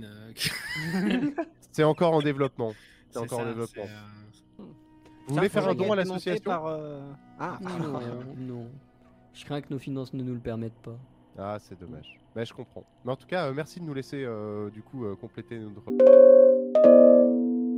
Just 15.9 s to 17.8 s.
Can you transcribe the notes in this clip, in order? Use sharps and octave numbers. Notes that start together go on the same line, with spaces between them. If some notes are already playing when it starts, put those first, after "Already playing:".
Already playing: B3 D4 G4
C5
C#5
C5
D#5
B3 E4 A4 C5 D5